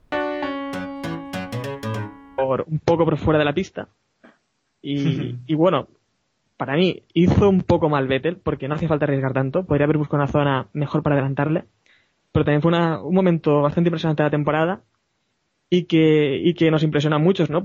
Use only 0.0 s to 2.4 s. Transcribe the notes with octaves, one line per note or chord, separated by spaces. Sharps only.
D4 F#4
C#4
F#2 F#3
E2 E3
F#2 F#3
B2
C#3
A2
G#2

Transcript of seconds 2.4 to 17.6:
por un poco por fuera de la pista. Y, y bueno, para mí hizo un poco mal Vettel porque no hacía falta arriesgar tanto. Podría haber buscado una zona mejor para adelantarle. Pero también fue una- un momento bastante impresionante de la temporada y que, y que nos impresiona a muchos, ¿no?